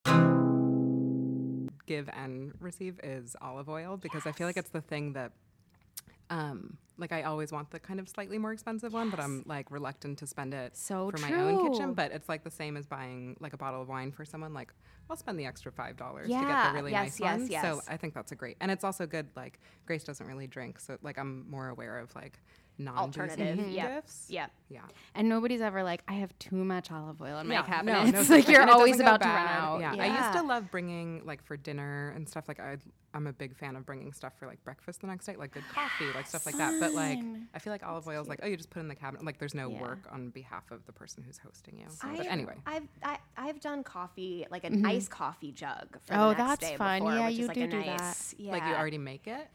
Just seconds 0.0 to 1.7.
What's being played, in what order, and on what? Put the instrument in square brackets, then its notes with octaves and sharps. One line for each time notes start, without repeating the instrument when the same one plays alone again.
[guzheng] C3 E3 G#3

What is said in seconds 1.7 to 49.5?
give and receive is olive oil because I feel like it's the thing that, um, like I always want the kind of slightly more expensive one, but I'm like reluctant to spend it So for my own kitchen. But it's like the same as buying like a bottle of wine for someone. Like I'll spend the extra five dollars to get the really yes, nice yes, one. yes. So I think that's a great, and it's also good. Like Grace doesn't really drink, so like I'm more aware of like non Alternative. Yep. gifts. Yep. Yeah. And nobody's ever like, I have too much olive oil in my Yeah, cabinet. no, no, it's like you're always about to run out. Yeah. I used to love bringing like for dinner and stuff. Like I, I'm a big fan of bringing stuff for like breakfast the next day, like good coffee, like stuff like that. But like, I feel like olive oil is like, oh, you just put it in the cabinet. Like there's no Yeah. work on behalf of the person who's hosting you. I- but anyway, I've I, I've done coffee like an mm-hmm. iced coffee jug. For Oh, the next that's day fun. Before, Yeah, which you is like do a do that. Yeah. like you already make it.